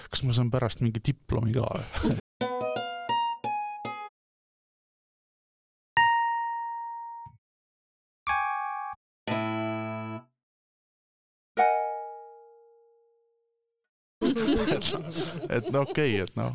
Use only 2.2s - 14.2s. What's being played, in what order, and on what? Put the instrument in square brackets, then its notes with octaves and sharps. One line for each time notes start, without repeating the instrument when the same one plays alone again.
[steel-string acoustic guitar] B3
D#5
F5
A#5
G#5
G#4
[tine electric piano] A#5
G5 G#5 C#6 D6
[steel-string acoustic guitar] A2 E4
[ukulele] A#4 D#5 F#5 G#5